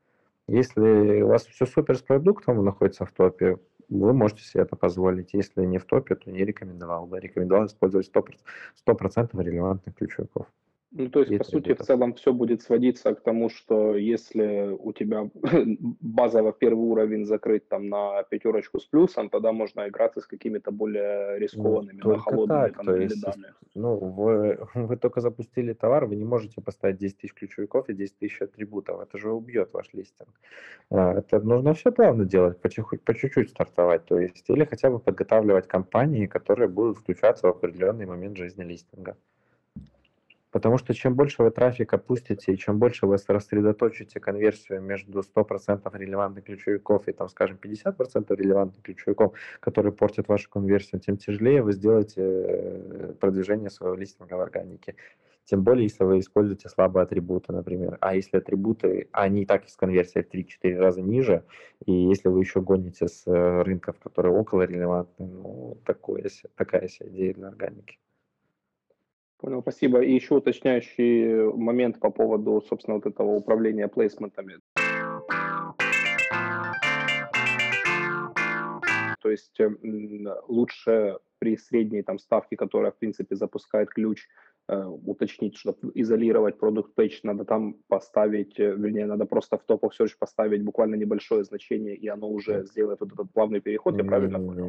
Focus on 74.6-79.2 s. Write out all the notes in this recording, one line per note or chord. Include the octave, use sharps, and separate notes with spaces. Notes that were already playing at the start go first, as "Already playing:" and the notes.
E3 A3 C4 A4 C5
E3 G3 B3 D4
E3 A3 C4 G4 B4
A4 C5
D5 F5
C5 E5
A2 F3 B3
A5
G5
D3 A3 C4 D5 F5
G5
D5 F5
B2 A3 C4 F5 A5
E5 G5
D5 F5
G4 B4
D3 F3 A3 F4 A4
E3 A3 D4 F4
F4
A2 E3 B3 E4 G4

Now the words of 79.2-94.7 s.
То есть лучше при средней там ставке, которая, в принципе, запускает ключ, уточнить, чтобы изолировать продукт page, надо там поставить, э, вернее, надо просто в топов search поставить буквально небольшое значение, и оно уже сделает вот этот плавный переход, я правильно понял?